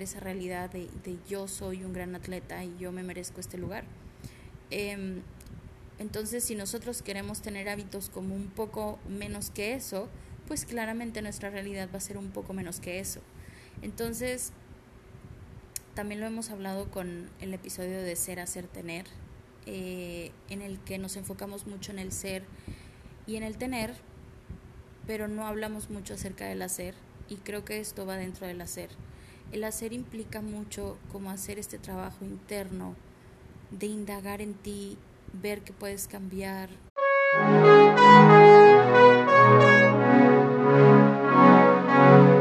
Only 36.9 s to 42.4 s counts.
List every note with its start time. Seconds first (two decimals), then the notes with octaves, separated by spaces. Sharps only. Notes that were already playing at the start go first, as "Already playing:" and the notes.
36.98 C#5
37.32 D#3 G#3 C#4 F#4
37.64 G#4
37.96 D#3 G#3 D#4 F#4 B4
38.29 G#4
38.62 B2 B3 F#4
38.94 B4
39.27 B2 G#3 D#4 C#5
39.60 C#5
39.93 C#3 B3 C#4 F#4
40.57 C#3 G#3 B3 C#4
41.23 F#3 B3 C#4 D#4
41.88 C#3 F#3 B3 C#4